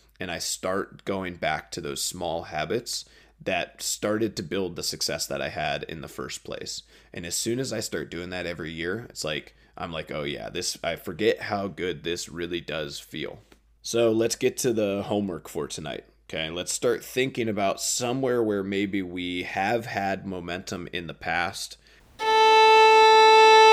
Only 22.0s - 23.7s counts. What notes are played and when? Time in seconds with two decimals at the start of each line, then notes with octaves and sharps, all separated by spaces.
22.25 A4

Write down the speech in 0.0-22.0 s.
And I start going back to those small habits that started to build the success that I had in the first place. And as soon as I start doing that every year, it's like, I'm like, oh yeah, this, I forget how good this really does feel. So let's get to the homework for tonight. Okay, let's start thinking about somewhere where maybe we have had momentum in the past